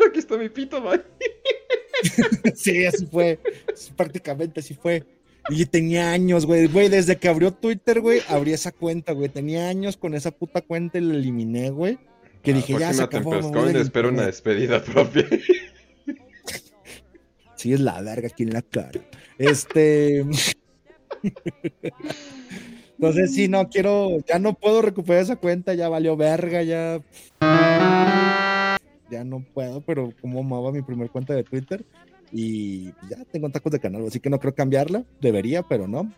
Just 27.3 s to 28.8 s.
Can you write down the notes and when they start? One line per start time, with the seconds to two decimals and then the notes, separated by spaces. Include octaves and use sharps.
27.42 D#3
27.53 E3
27.80 F#3
28.07 G3